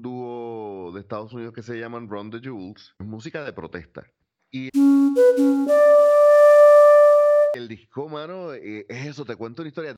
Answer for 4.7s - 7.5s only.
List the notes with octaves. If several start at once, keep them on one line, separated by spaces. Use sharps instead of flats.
C#4
B4
C#4
D5